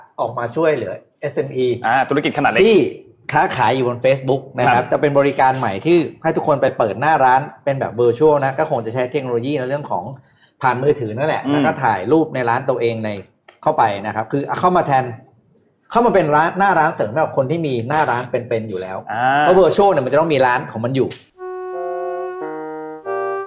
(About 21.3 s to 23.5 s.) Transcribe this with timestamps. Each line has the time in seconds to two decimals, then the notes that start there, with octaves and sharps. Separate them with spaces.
21.36 F#4
21.73 F3
22.41 D#3
23.05 A#2 G4